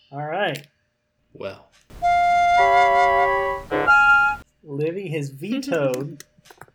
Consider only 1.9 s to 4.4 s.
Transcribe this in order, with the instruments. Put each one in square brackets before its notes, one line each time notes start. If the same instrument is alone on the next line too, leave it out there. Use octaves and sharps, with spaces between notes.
[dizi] F5
[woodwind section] G4 C#5 B5
C#2 G#2 D3
[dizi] G#5 [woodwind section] F6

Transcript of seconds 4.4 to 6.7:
Livy has vetoed